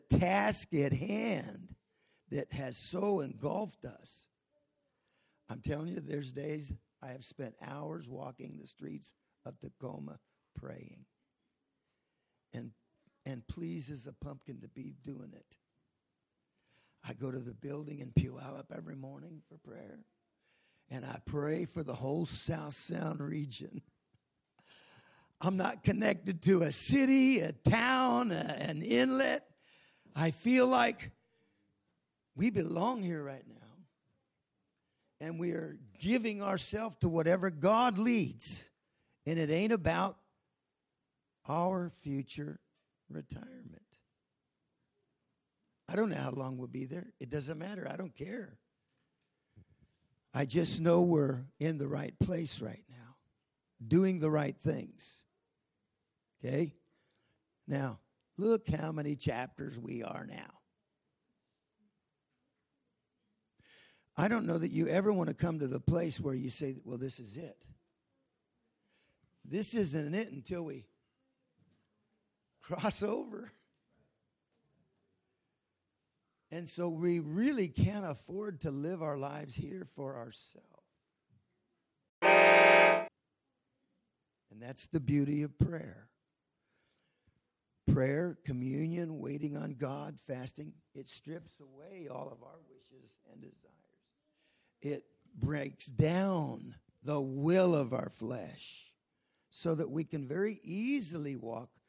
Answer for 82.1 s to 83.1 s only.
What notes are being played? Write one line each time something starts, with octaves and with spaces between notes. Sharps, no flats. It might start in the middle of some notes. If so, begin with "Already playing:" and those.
F3 G3 A3 D#4 G#4